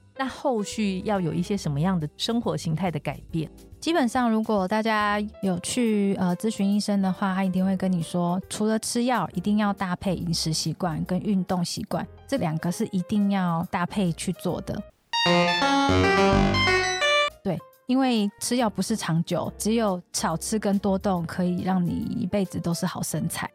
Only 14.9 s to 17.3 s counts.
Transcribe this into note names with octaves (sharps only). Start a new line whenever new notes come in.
A#5
F3
A5
C#4
F#2
G4
G3
G1
C6
F#4
B6
D5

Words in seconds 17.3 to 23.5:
对。因为吃药不是长久，只有少吃跟多动可以让你一辈子都是好身材。